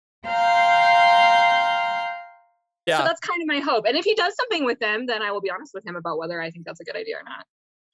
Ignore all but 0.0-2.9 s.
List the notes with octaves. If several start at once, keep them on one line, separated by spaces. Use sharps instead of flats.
F5 G5 A#5 C6 F6 G6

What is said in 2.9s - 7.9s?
Yeah. So that's kind of my hope. And if he does something with them, then I will be honest with him about whether I think that's a good idea or not.